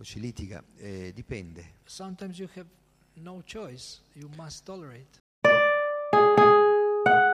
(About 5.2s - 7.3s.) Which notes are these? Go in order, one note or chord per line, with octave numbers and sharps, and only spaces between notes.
D5
G#4
G#4
F#5